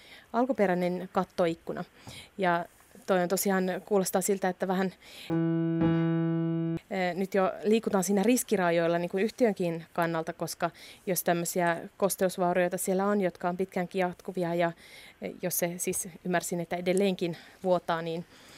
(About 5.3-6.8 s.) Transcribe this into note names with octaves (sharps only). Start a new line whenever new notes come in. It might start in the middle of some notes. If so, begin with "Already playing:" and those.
Already playing: E3
E3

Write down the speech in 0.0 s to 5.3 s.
alkuperäinen kattoikkuna. Ja toi on tosiaan, kuulostaa siltä, että vähän